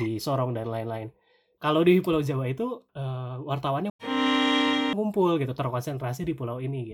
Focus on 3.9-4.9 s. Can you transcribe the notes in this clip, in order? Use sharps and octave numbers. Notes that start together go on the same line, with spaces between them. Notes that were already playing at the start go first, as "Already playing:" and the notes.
C4 D4 A#4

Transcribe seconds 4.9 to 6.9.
ngumpul gitu, terkonsentrasi di pulau ini